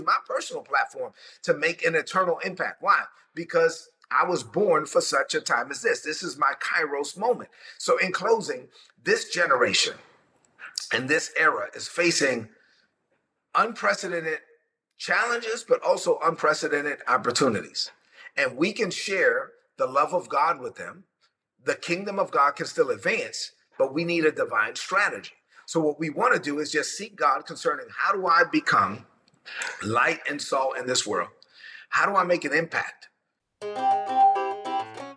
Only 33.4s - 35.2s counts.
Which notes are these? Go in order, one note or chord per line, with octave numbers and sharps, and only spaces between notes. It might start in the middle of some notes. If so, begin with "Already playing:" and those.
G#3
C4 E4 G4
G#3
C4 E4 G4
G#3
C4 E4 G4
G#3
C4 E4 G4
A2
F#3 A#3
C#4